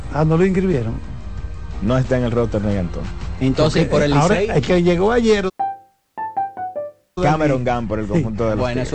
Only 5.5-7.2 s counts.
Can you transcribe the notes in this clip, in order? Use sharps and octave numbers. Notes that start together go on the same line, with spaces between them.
G5
A5
G5
F#5
D5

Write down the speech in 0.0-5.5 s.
ah no lo inscribieron No está en el roster ni Antón. Entonces, por el Ahora, Licey, es que llegó ayer.